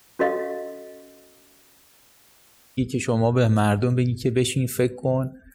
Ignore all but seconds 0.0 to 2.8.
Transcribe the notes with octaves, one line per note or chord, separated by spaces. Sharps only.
C#4 F#4 A4 D#5 F5